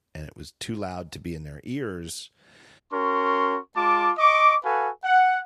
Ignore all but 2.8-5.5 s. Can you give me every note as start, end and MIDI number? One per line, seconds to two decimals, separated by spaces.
2.93 3.58 61
2.93 3.58 66
2.93 3.58 70
2.93 3.58 84
2.93 3.58 85
3.76 4.12 56
3.76 4.12 65
3.76 4.12 81
3.76 4.12 86
4.18 4.56 75
4.18 4.56 85
4.18 4.56 86
4.65 4.90 66
4.65 4.90 69
4.65 4.90 71
4.65 4.90 77
4.65 4.90 80
5.04 5.40 78